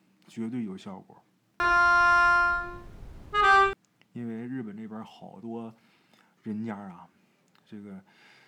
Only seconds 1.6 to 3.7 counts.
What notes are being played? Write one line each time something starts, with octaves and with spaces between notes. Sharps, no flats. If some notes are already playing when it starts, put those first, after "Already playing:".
Already playing: F4
G#4
G4